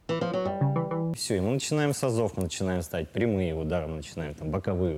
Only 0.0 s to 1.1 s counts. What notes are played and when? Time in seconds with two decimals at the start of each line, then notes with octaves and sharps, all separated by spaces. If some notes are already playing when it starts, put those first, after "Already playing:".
0.09 E3
0.21 F3
0.33 F#3
0.45 F#2 G3
0.61 C#3
0.76 E3
0.91 E3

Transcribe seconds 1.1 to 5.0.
все. И мы начинаем с азов, мы начинаем ставить прямые удары, мы начинаем там боковые